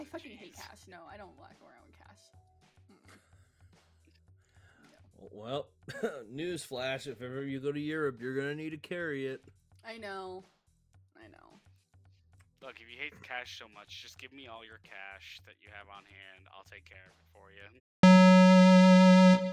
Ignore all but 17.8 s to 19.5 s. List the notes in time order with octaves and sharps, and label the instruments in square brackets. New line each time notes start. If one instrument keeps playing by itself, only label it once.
[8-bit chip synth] F#3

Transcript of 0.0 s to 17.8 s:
I fucking hate Jeez. cash. No, I don't walk around with cash. Well, newsflash: if ever you go to Europe, you're gonna need to carry it. I know. I know. Look, if you hate cash so much, just give me all your cash that you have on hand. I'll take care of it for you.